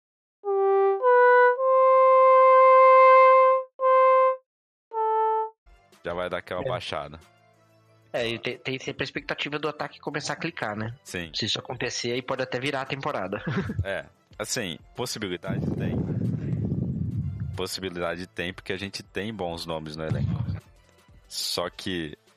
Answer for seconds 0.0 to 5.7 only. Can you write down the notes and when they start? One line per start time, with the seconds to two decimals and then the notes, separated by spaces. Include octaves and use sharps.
0.47 G4
1.02 B4
1.59 C5
3.82 C5
4.94 A4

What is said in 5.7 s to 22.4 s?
já vai dar aquela baixada. É, e tem, tem sempre a expectativa do ataque começar a clicar, né? Sim. Se isso acontecer, aí pode até virar a temporada. É, assim, possibilidade tem. Possibilidade tem, porque a gente tem bons nomes no elenco. Só que,